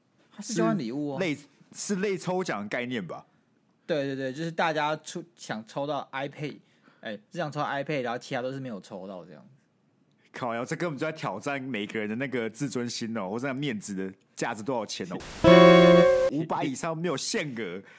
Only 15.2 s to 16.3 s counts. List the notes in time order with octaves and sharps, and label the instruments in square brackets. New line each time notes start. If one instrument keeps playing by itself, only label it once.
[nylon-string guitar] F3 E4 [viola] F#4 C#5 [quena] C5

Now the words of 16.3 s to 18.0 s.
五百以上没有限额，